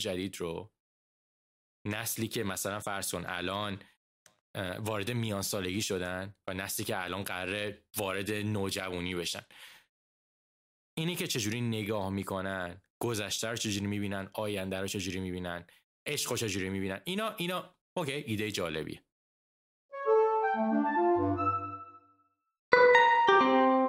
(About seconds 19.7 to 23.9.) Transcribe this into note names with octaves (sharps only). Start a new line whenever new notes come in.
C#5
A4
G5
A3
D4
A5
F4
G2
E6
B4
A#5
G4
C4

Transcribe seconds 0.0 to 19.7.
جدید رو نسلی که مثلا فرسون الان وارد میان سالگی شدن و نسلی که الان قراره وارد نوجوانی بشن. اینی که چجوری نگاه می‌کنن گذشته رو چجوری می‌بینن آینده رو چجوری می‌بینن عشق رو چجوری می‌بینن اینا اینا اوکی ایده جالبیه.